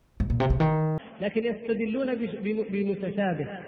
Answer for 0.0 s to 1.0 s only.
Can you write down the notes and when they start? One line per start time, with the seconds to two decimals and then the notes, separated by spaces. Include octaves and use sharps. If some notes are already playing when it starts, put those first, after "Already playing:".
0.20 G#2
0.30 A#2
0.40 C3
0.50 C#3
0.60 D#3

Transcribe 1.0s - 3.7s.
لكن يستدلون بمتشابه